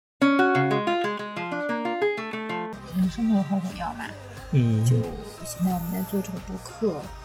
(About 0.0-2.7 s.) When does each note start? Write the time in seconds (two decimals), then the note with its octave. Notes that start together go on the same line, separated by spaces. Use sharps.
0.22 C#4
0.39 F#4
0.55 C#3
0.71 G#3
0.87 F4
1.04 G#3
1.19 G#3
1.36 F3
1.52 D4
1.69 A#3
1.85 F4
2.02 G#4
2.17 A3
2.33 A3
2.49 F3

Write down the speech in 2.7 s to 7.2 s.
人生没有后悔药嘛。嗯，就现在我们在做这个博客，